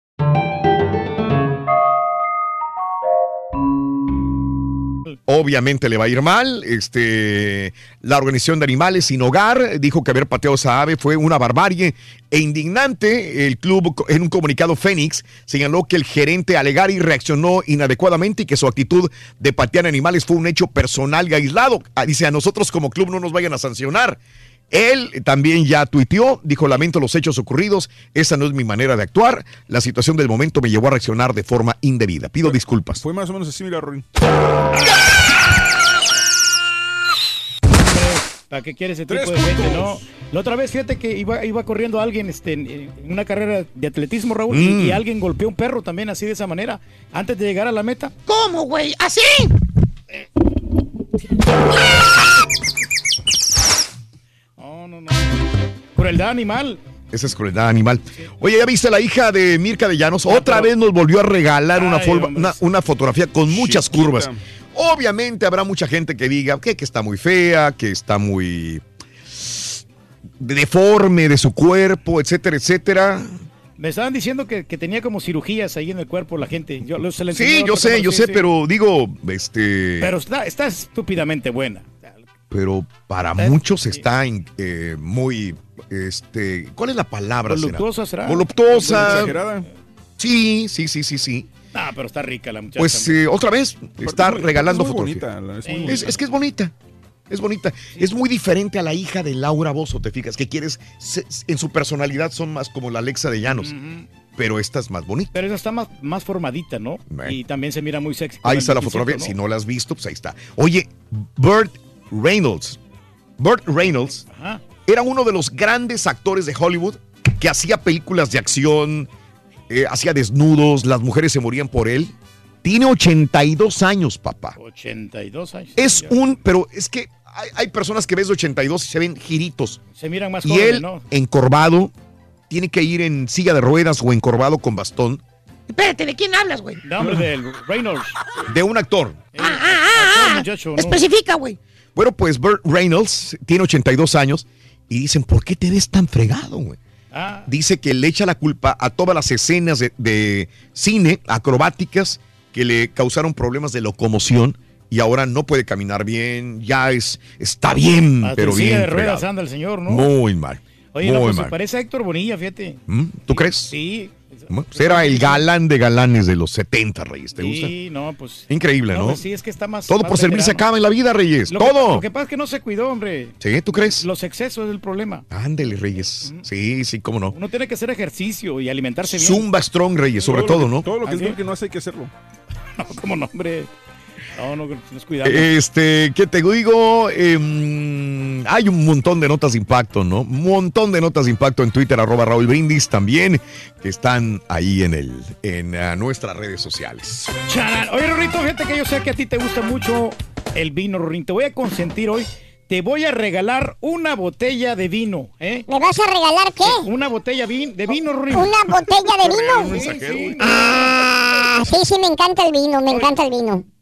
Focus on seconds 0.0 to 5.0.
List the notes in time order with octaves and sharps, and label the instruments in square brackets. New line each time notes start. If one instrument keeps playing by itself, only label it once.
[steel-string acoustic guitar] D3
G5
G#5
G4
G2
A4
D4
A3
C#3
[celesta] D#5 F5 C#6 D#6 C7
D#6 C7
A#5
F#5 A#5 C#6
C5 D#5 F5
[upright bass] C#3 [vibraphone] C#4 B5
[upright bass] C2